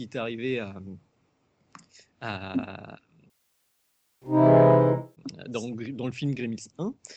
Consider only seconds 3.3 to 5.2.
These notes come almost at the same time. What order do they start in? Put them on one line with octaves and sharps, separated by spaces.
C3 D#4 E4 E3 G#3